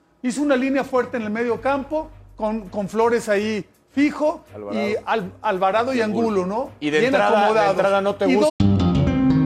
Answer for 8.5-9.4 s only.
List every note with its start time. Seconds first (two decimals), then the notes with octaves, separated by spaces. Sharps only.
8.60 G2
8.79 F2
8.95 C#2
9.07 C4
9.30 D#3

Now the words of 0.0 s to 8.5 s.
Hizo una línea fuerte en el medio campo, con, con Flores ahí fijo, Alvarado. y Al- Alvarado y Angulo, ¿no? Y de entrada- de entrada no te Y gusta.